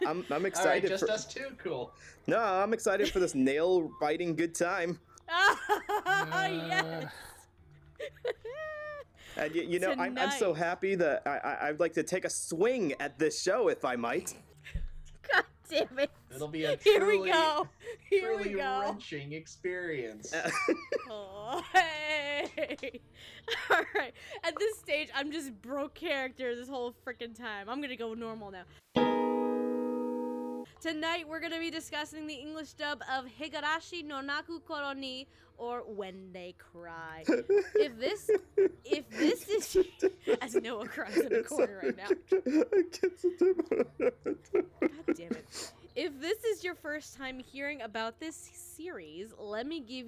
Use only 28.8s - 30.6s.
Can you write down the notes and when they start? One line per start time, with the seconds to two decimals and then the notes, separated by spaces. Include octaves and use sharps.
28.96 B3 D#4 G#4 A#4